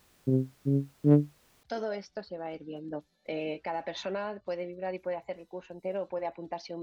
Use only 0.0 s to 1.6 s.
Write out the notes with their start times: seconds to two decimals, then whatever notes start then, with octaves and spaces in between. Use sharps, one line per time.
0.27 C3
0.66 C#3
1.05 D3